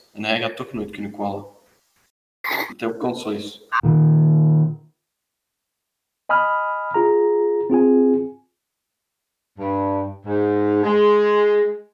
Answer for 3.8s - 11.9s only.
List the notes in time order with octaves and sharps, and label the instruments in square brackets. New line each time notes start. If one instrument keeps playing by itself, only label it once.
[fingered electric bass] A#2 D#3
[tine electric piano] D#5 G#5 B5 D#6 F6
F4 G#4 A#5
C4 F4 G#4 G#5
[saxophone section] G2
G#2
G#3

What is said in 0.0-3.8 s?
En hij gaat toch nooit kunnen kwallen. Dat hij op console is.